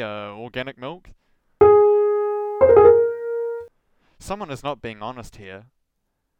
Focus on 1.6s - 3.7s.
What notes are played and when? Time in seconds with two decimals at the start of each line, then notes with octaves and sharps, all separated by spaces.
1.61 G#4
2.61 C5
2.69 A#4
2.76 G#4
2.84 A#4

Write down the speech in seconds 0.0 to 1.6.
uh, organic milk.